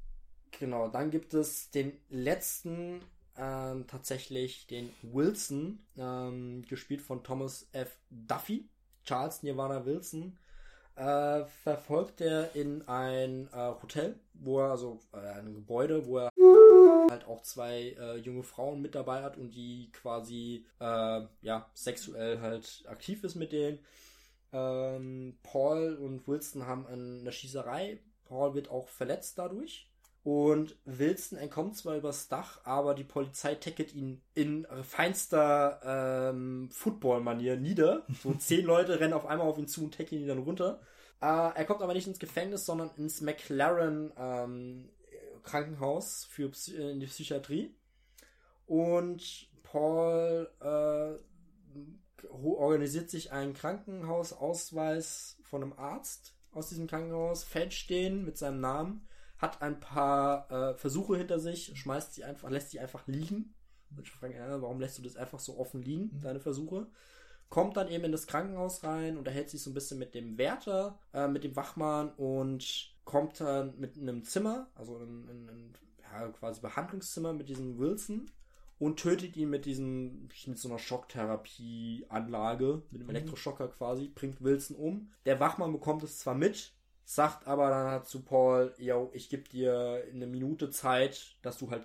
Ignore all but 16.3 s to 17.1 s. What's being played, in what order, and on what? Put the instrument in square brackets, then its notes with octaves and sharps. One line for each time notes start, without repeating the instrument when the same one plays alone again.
[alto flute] F#4
A4
F#4
E4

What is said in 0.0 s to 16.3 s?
genau, dann gibt es den letzten ähm, tatsächlich den Wilson, ähm, gespielt von Thomas F. Duffy, Charles Nirvana Wilson, äh, verfolgt er in ein äh, Hotel, wo er, also äh, ein Gebäude, wo er